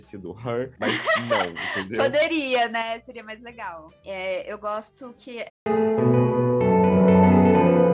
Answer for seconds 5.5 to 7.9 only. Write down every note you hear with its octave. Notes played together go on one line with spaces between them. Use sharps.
A3 G#4
B2
B4
B2
F#2 A4
B4
F#2
A4
B3 A4
G#4
A4
F3 B4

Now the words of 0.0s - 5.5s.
sido Her, mas não, entendeu? Poderia, né? Seria mais legal. É, eu gosto que.